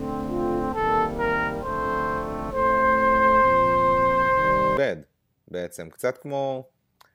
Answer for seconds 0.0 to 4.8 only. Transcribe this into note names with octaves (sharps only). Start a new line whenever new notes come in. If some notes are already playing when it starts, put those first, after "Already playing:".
Already playing: D3 A3 C4
F4
C3 D#3 G3 A#3 A4
A#4
F2 D3 A3 C4 C5
A2 A3 C4 C5
A#2 F3 C4
C3 D#3 G3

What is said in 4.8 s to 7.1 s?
bad בעצם, קצת כמו,